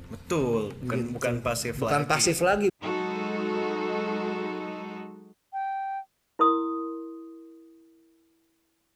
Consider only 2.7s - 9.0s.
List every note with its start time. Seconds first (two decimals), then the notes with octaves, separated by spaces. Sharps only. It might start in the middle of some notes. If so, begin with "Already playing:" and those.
2.81 F#3 G#3 D#4 F#4 A4
5.53 G5
6.39 E4 A#4 C6 D#6